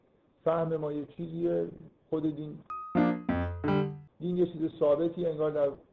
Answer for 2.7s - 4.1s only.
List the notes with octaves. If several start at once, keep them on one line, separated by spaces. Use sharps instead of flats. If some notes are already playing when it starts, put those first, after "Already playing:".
Already playing: D#6
F3 A#3 D4
F2
D3 G3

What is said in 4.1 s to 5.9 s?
دین یه چیز ثابتی انگار در